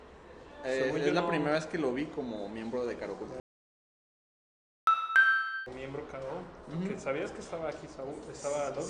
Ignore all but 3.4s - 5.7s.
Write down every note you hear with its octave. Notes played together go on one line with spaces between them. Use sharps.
E6
G6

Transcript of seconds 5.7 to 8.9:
miembro. Que ¿Sabías que estaba aquí Saúl? Estaba Alonso.